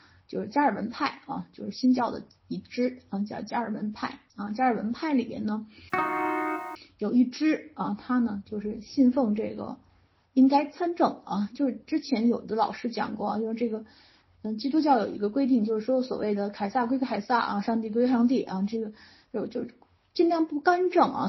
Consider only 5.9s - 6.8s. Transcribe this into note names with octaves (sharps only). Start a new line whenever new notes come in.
D#4 F4 F#4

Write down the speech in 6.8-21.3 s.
有一支啊，他呢就是信奉这个应该参政啊，就是之前有的老师讲过，就是这个嗯，基督教有一个规定，就是说所谓的凯撒归凯撒啊，上帝归上帝啊，这个就就尽量不干政啊。